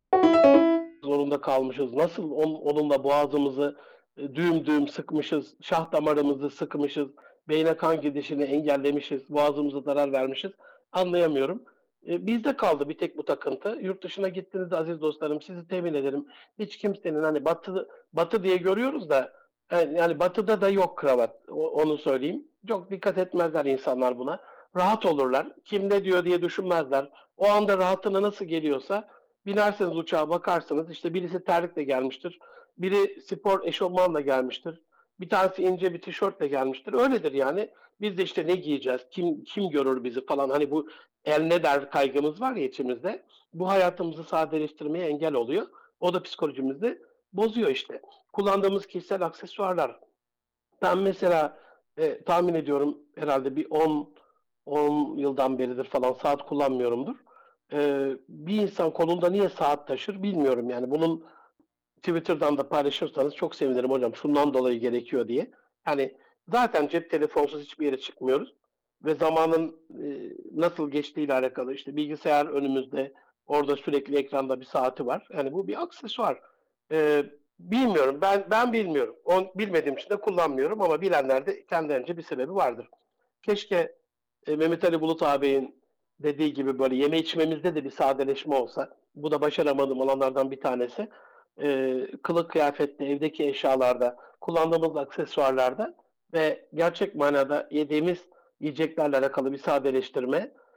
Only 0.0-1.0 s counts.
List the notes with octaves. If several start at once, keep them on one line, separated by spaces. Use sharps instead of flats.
F#4
E4
E5
C#4
E4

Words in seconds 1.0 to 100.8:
zorunda kalmışız? Nasıl on, onunla boğazımızı e, düğüm düğüm sıkmışız? Şah damarımızı sıkmışız? Beyne kan gidişini engellemişiz? Boğazımıza zarar vermişiz? Anlayamıyorum. E, bizde kaldı bir tek bu takıntı. Yurt dışına gittiğinizde aziz dostlarım sizi temin ederim. Hiç kimsenin hani batı batı diye görüyoruz da yani, yani batıda da yok kravat. O, onu söyleyeyim. Çok dikkat etmezler insanlar buna. Rahat olurlar. Kim ne diyor diye düşünmezler. O anda rahatına nasıl geliyorsa binerseniz uçağa bakarsınız. İşte birisi terlikle gelmiştir. Biri spor eşofmanla gelmiştir. Bir tanesi ince bir tişörtle gelmiştir. Öyledir yani. Biz de işte ne giyeceğiz? Kim kim görür bizi falan. Hani bu el ne der kaygımız var ya içimizde. Bu hayatımızı sadeleştirmeye engel oluyor. O da psikolojimizi bozuyor işte. Kullandığımız kişisel aksesuarlar. Ben mesela e, tahmin ediyorum herhalde bir 10 10 yıldan beridir falan saat kullanmıyorumdur. E, bir insan kolunda niye saat taşır bilmiyorum yani. Bunun Twitter'dan da paylaşırsanız çok sevinirim hocam. Şundan dolayı gerekiyor diye. Yani zaten cep telefonsuz hiçbir yere çıkmıyoruz. Ve zamanın e, nasıl geçtiğiyle alakalı işte bilgisayar önümüzde orada sürekli ekranda bir saati var. Yani bu bir aksesuar. E, Bilmiyorum. Ben ben bilmiyorum. On, bilmediğim için de kullanmıyorum ama bilenler de kendilerince bir sebebi vardır. Keşke e, Mehmet Ali Bulut ağabeyin dediği gibi böyle yeme içmemizde de bir sadeleşme olsa. Bu da başaramadığım olanlardan bir tanesi. E, kılık kıyafette, evdeki eşyalarda, kullandığımız aksesuarlarda ve gerçek manada yediğimiz yiyeceklerle alakalı bir sadeleştirme.